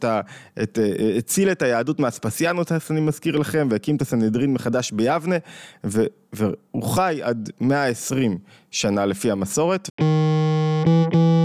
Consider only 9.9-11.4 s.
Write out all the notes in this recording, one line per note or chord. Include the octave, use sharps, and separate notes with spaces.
D#3
E3
E3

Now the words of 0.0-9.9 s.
ה... את, הציל את היהדות מאספסיאנוס, אני מזכיר לכם, והקים את הסנהדרין מחדש ביבנה, ו, והוא חי עד 120 שנה לפי המסורת,